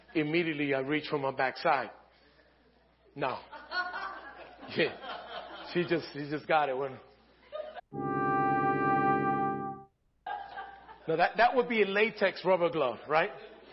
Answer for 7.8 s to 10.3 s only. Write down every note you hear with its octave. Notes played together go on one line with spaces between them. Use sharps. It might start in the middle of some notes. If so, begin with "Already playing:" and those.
G#1 C#2 D3 G4